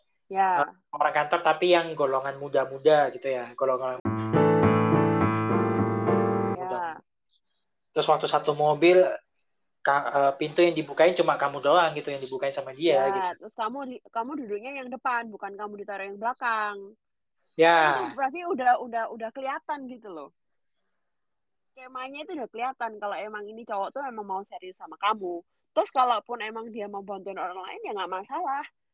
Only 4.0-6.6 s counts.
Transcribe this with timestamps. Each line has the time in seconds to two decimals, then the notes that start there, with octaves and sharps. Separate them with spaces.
4.05 A2
4.33 E3 A3 D4 A4
4.63 A2
4.92 E3 A3 D4 A4
5.21 A2
5.49 G3 A#3 F4 A4
5.78 A2
6.07 G3 A#3 F4 A4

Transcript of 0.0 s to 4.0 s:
ya. orang kantor tapi yang golongan muda-muda gitu ya golongan ya.